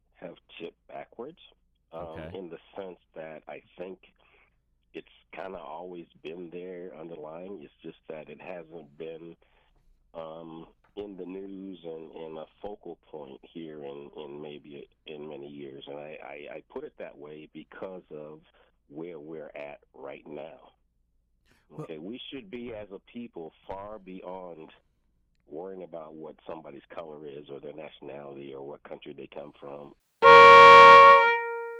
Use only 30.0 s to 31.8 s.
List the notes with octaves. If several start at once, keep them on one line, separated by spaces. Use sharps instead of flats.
A#4 C#5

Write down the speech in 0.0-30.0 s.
have tipped backwards um, Okay. in the sense that I think it's kind of always been there underlying. It's just that it hasn't been um, in the news and in a focal point here in, in maybe in many years. And I, I, I put it that way because of where we're at right now. Well- Okay, we should be as a people far beyond worrying about what somebody's color is or their nationality or what country they come from